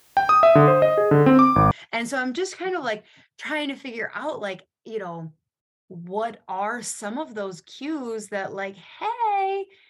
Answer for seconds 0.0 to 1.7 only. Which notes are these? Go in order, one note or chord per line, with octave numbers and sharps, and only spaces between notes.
G5
D#6
E5
D3
C5
D#5
G#4
D3
C4
D6
G#1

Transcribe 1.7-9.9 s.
And so I'm just kind of like trying to figure out like, you know, what are some of those cues that like, hey,